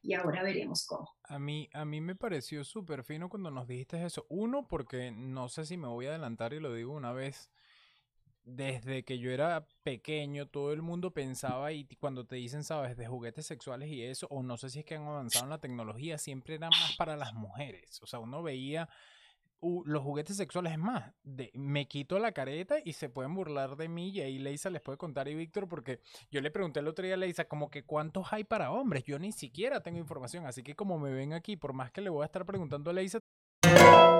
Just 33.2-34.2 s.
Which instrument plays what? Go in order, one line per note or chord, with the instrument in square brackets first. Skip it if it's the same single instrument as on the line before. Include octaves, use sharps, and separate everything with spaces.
[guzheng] F3
[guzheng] B4 F5 G#5 [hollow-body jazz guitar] C#5
[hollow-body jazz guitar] E5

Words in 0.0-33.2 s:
Y ahora veremos cómo. A mí, a mí me pareció súper fino cuando nos dijiste eso. Uno, porque no sé si me voy a adelantar y lo digo una vez desde que yo era pequeño, todo el mundo pensaba, y cuando te dicen, sabes, de juguetes sexuales y eso, o no sé si es que han avanzado en la tecnología, siempre eran más para las mujeres. O sea, uno veía los juguetes sexuales, es más, de, me quito la careta y se pueden burlar de mí y ahí Leisa les puede contar y Víctor porque yo le pregunté el otro día a Leisa como que cuántos hay para hombres, yo ni siquiera tengo información, así que como me ven aquí, por más que le voy a estar preguntando a Leisa,